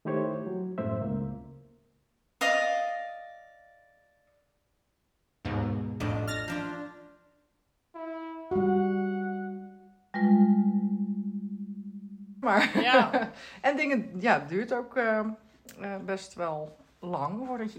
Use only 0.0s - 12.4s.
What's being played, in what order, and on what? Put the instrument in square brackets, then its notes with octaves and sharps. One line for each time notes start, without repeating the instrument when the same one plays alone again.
[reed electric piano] D#3 A3 E4 G4 C5 C#5
F#3
F#2 A2 C5 E5
C#2 A#3
[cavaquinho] D5 D#5 F5 D#6
[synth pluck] D#2 G#2 B2
[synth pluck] A1 F2 A2 [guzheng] D4 D#5
[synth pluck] F6 A6 A#6
[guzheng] F3 D4 F4
[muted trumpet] E4
[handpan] G3 F#4 [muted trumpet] F#5
[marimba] G3 G#3 F4 B4